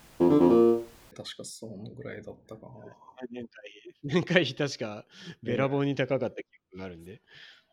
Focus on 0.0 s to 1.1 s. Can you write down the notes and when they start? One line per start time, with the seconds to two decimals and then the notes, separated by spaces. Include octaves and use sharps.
0.20 F2
0.30 D3
0.40 F2
0.49 A#2